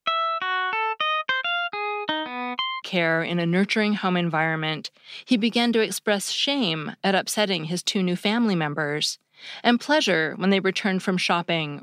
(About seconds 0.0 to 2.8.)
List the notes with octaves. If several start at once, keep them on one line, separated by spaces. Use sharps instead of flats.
E5
F#4
A4
D#5
C5
F5
G#4
D#4
B3
C6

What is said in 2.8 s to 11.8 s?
care in a nurturing home environment, he began to express shame at upsetting his two new family members, and pleasure when they returned from shopping